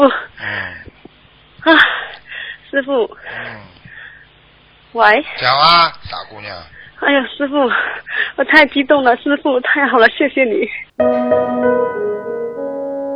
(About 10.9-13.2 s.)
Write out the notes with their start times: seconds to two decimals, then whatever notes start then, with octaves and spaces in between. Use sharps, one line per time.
10.99 B3 D#5
11.31 B3 D#5
11.63 A#3 B4
11.94 G#3
12.25 A#3
12.57 C#4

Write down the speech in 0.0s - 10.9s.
嗯。啊，师傅，嗯，喂。讲啊，傻姑娘，哎呀，师傅，我太激动了，师傅太好了，谢谢你。